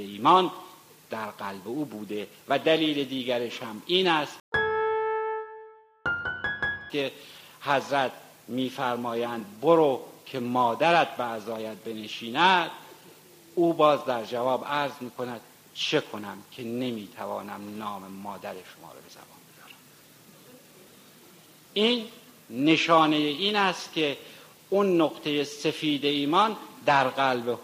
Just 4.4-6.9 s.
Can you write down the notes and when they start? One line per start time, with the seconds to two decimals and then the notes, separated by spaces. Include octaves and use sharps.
4.54 A4 G#6
6.06 F6
6.25 F#6
6.44 G#6
6.63 G#6